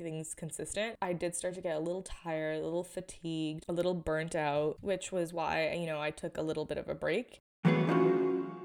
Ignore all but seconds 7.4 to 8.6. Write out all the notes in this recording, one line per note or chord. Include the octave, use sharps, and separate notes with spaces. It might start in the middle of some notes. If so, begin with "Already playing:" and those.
E3 F#3 A3 B3 F#4 G#4
C#4 D#4 F4 F#4